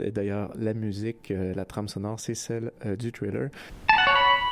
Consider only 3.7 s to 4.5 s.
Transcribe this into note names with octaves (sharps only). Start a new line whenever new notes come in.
A5
F#5
C#5
B5